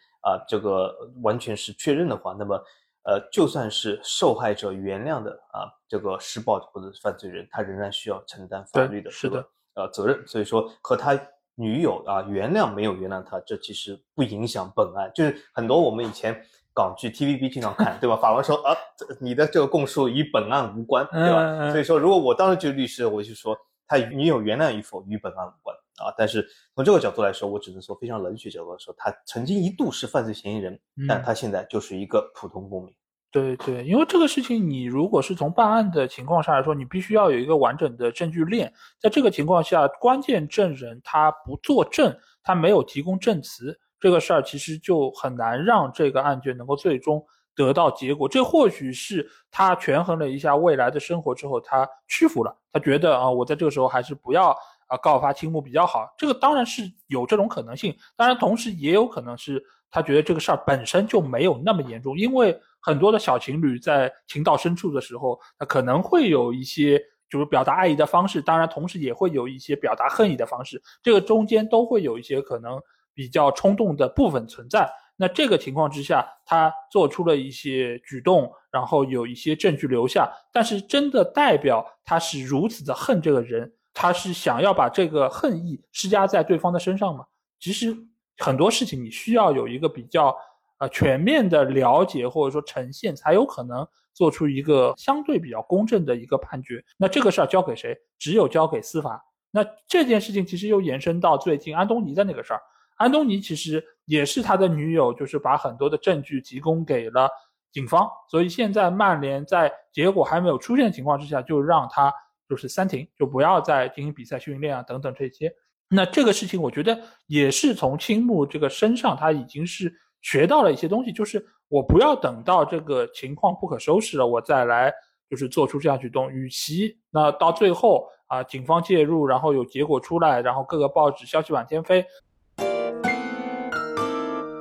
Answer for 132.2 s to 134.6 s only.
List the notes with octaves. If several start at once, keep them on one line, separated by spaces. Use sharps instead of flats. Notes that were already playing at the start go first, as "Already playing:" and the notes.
E3 A#3 F4 G4 D5
A3 B3 C4 F#5 C7
D#3 E6 F6
C4 E4 A4 D6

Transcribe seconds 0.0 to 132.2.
啊这个完全是确认的话，那么呃就算是受害者原谅的啊这个施暴者或者是犯罪人，他仍然需要承担法律的是的呃责任。所以说和他女友啊原谅没有原谅他，这其实不影响本案，就是很多我们以前。港剧 TVB 经常看，对吧？法官说啊，你的这个供述与本案无关，对吧？所以说，如果我当时就是律师，我就说他女友原谅与否与本案无关啊。但是从这个角度来说，我只能说非常冷血角度来说，他曾经一度是犯罪嫌疑人，但他现在就是一个普通公民。对对，因为这个事情，你如果是从办案的情况上来说，你必须要有一个完整的证据链。在这个情况下，关键证人他不作证，他没有提供证词。这个事儿其实就很难让这个案件能够最终得到结果。这或许是他权衡了一下未来的生活之后，他屈服了。他觉得啊，我在这个时候还是不要啊告发青木比较好。这个当然是有这种可能性。当然，同时也有可能是他觉得这个事儿本身就没有那么严重。因为很多的小情侣在情到深处的时候，他可能会有一些就是表达爱意的方式，当然同时也会有一些表达恨意的方式。这个中间都会有一些可能。比较冲动的部分存在，那这个情况之下，他做出了一些举动，然后有一些证据留下，但是真的代表他是如此的恨这个人，他是想要把这个恨意施加在对方的身上吗？其实很多事情你需要有一个比较呃全面的了解或者说呈现，才有可能做出一个相对比较公正的一个判决。那这个事儿交给谁？只有交给司法。那这件事情其实又延伸到最近安东尼的那个事儿。安东尼其实也是他的女友，就是把很多的证据提供给了警方，所以现在曼联在结果还没有出现情况之下，就让他就是三停，就不要再进行比赛训练啊等等这些。那这个事情，我觉得也是从青木这个身上，他已经是学到了一些东西，就是我不要等到这个情况不可收拾了，我再来就是做出这样举动。与其那到最后啊，警方介入，然后有结果出来，然后各个报纸消息满天飞，